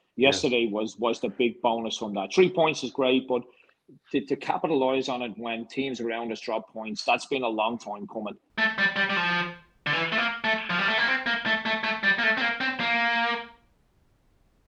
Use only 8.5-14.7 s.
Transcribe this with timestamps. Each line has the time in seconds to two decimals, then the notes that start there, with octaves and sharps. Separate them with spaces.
8.58 A3
8.78 G3
8.96 G3
9.10 G3
9.17 F3
9.87 D3
9.93 E3
10.12 A3
10.18 A#3
10.44 A3
10.70 F3
10.79 G3
10.88 A3
10.98 A#3
11.08 C4
11.26 A#3
11.46 A3
11.66 A3
11.84 A3
12.04 G3
12.19 A#3
12.23 A3
12.37 C4
12.41 A#3
12.61 C4
12.80 A#3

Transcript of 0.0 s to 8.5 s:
Yesterday yeah. was was the big bonus from that. Three points is great, but to, to capitalize on it when teams around us drop points, that's been a long time coming.